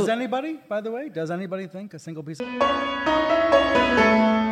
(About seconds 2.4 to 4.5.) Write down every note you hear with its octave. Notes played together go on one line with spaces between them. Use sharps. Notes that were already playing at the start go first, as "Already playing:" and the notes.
Already playing: B3 B4
C#4 C#5
D#4 D#5
E4 E5
C#4 C#5
B3 B4
A3 A4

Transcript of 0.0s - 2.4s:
does anybody, by the way, does anybody think a single piece